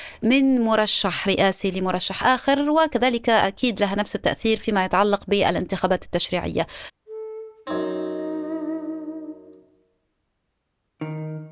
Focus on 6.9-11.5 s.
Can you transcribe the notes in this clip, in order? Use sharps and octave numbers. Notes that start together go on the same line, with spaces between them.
A4
F#2 C4 D#4
D#3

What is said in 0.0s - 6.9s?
من مرشح رئاسي لمرشح آخر وكذلك أكيد لها نفس التأثير فيما يتعلق بالانتخابات التشريعية.